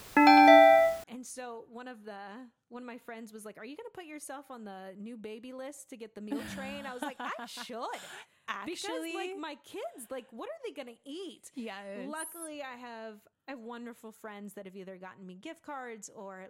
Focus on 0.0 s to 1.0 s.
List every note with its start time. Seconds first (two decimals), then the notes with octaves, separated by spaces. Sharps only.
0.17 D4
0.27 G5
0.37 G5
0.48 E5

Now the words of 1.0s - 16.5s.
and so one of the one of my friends was like, "Are you going to put yourself on the new baby list to get the meal train?" I was like, "I should." Actually- because like my kids, like, what are they going to eat? Yes. Luckily, I have I have wonderful friends that have either gotten me gift cards or